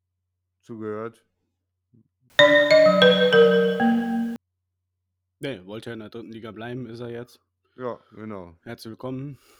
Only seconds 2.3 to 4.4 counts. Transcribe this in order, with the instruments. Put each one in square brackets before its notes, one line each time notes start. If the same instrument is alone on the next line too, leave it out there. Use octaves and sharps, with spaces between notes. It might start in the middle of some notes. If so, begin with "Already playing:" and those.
[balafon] D4 D5
D#5
F#3
B4
F#3 A#4
A#3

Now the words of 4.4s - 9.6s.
Ne, wollte ja in der dritten Liga bleiben, ist er jetzt. Ja, genau. Herzlich willkommen.